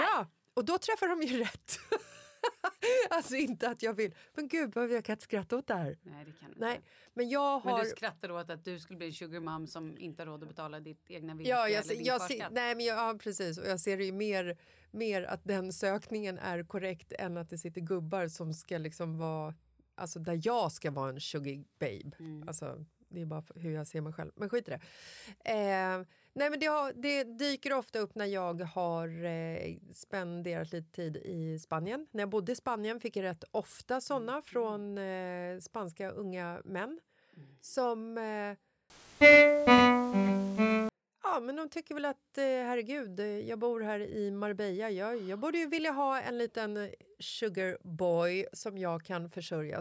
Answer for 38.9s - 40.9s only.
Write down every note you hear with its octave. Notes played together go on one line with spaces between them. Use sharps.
D4
B3
G3
A3